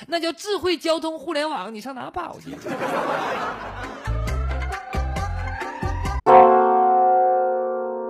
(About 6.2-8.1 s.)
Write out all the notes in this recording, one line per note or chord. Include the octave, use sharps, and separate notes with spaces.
A#3 C4 F#4 A4